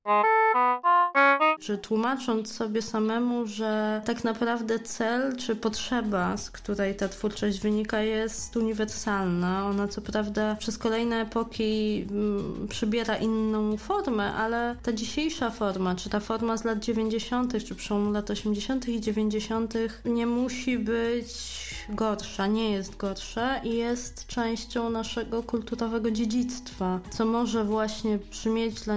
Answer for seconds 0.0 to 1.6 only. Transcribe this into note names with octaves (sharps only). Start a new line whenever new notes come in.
G#3
A4
B3
F4
C#4
D#4